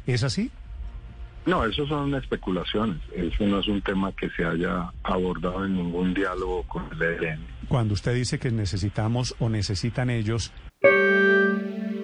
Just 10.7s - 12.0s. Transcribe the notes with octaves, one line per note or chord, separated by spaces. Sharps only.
G3 A3 G4 C#5